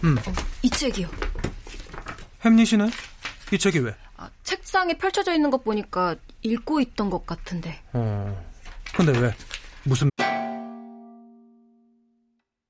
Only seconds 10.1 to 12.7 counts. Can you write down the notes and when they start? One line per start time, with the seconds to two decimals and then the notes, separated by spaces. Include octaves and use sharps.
10.19 A#3 G4 E5 F#5 G5